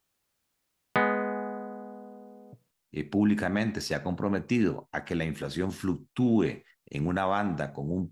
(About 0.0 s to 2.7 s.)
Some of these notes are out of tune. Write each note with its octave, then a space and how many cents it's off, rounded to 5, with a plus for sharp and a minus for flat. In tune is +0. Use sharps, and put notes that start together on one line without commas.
G#3 +0 B3 +0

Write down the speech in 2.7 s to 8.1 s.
eh, públicamente se ha comprometido a que la inflación fluctúe en una banda con un